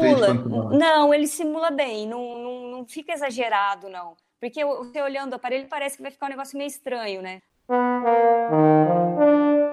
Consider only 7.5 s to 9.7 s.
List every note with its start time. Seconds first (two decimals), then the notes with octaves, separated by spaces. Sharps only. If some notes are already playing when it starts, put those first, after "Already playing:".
7.70 B3
8.04 A#3
8.50 D#3
8.86 F3
9.17 D4